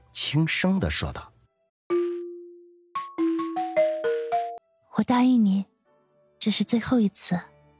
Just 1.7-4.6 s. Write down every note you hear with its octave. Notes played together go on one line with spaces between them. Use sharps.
F4
C#6
E4
C#6
F#5
D#5
A#4
F5